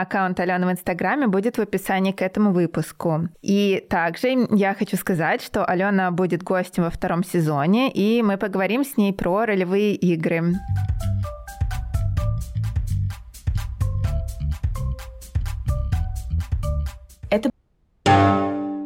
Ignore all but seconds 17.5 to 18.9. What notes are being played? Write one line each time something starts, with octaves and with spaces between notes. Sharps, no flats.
G2